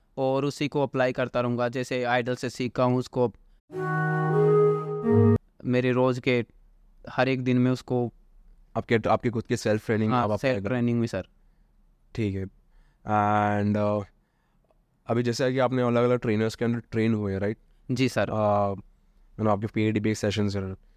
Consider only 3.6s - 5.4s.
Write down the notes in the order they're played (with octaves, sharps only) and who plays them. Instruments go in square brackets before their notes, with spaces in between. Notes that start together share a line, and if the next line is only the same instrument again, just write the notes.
[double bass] D#3 [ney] F#4
[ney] G#4
[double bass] G#2 A#3 [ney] G#4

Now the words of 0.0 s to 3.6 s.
और उसी को अप्लाई करता रहूँगा। जैसे आइडल से सीखा हूँ उसको